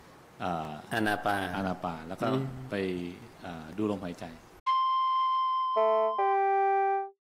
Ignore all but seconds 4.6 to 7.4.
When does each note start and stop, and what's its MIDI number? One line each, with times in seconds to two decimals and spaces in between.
4.66 6.32 84
5.76 6.08 57
6.19 7.04 67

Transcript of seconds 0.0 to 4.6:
อ่าอานาปาอานาปาแล้วก็อืมไปอ่าดูลมหายใจ